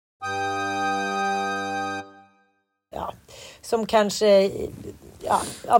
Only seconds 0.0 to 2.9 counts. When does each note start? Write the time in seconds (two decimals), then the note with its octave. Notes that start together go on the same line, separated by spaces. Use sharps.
0.23 G2 G5 D#6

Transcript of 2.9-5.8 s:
ja, som kanske ja, av